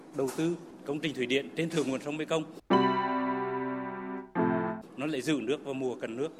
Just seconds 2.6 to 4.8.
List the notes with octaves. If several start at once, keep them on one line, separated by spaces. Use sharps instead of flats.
C3 G3 F#4 B5 F#7
A2 C3 F3